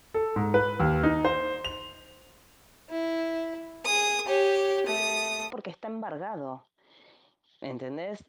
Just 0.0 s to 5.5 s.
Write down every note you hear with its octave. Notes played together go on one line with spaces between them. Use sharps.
A4
G#2
B4
D#2
D#4
C5
F7
E4
G#4 D#6
G4 C#5
A3 D#6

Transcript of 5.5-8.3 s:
porque está embargado. ¿Entendés?